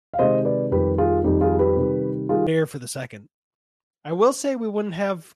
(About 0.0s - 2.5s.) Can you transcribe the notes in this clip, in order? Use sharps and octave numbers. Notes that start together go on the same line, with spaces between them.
F5
C3 D#3 G#3 C5 D#5
B4 D5
F2 D#3 G3 G4 B4
F4 G#4
F2 D#3 G3 D#4 G4
F4 G#4
G4 B4
C3 D#3 G3
D#3 G3 F4 G#4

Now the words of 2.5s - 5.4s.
Ayer for the second. I will say we wouldn't have